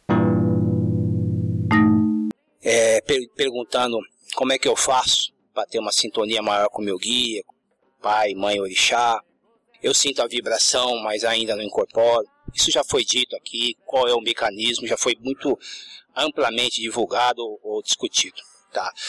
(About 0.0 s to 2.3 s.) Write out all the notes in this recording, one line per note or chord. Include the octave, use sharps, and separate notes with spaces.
G2 A#2 E3
A3 D#4 A#6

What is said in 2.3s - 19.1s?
é, per perguntando como é que eu faço para ter uma sintonia maior com meu guia, pai, mãe, orixá. Eu sinto a vibração, mas ainda não incorporo. Isso já foi dito aqui, qual é o mecanismo, já foi muito amplamente divulgado ou discutido. Tá?